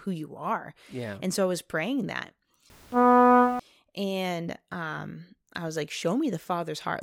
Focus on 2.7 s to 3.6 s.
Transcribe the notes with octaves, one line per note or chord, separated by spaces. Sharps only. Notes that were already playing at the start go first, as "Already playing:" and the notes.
B3